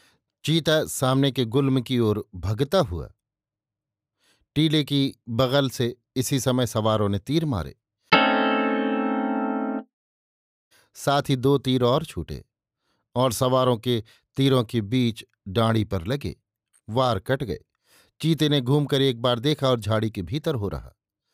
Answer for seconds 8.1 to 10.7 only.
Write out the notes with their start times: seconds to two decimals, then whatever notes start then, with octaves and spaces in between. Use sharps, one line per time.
8.13 A3 C4 C#4 D#4 A4